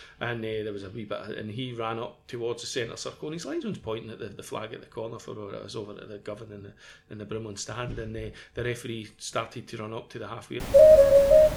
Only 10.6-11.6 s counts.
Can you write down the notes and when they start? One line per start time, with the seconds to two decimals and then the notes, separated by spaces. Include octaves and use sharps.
10.74 C#5
10.79 D#5
10.97 C#5
11.14 C#5
11.31 D#5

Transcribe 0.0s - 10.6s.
and uh, there was a wee bit, and he ran up towards the centre circle, and his linesman's pointing at the, the flag at the corner for where it was over at the Govan in the in the Broomloan stand, and uh, the referee started to run up to the halfway